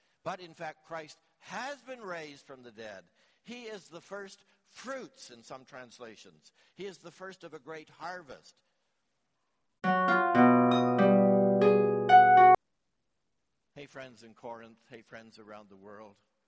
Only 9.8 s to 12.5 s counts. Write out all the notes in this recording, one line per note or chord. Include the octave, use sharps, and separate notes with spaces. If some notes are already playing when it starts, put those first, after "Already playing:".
F#3
F4
B2
D#6
G3
G#4
F#5
F#4